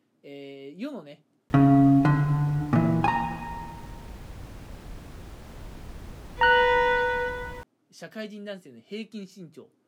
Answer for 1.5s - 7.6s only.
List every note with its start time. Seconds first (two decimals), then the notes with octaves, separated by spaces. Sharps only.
1.54 C#3
2.05 D3
2.73 A#2 E3
3.04 G#5 A#5
6.41 B4 A#5 F#6